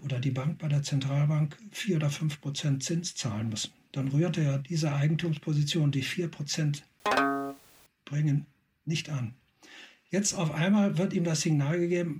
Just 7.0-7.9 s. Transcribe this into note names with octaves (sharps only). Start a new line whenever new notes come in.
G#3
C3
C#3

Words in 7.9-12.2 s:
bringen, nicht an. Jetzt auf einmal wird ihm das Signal gegeben,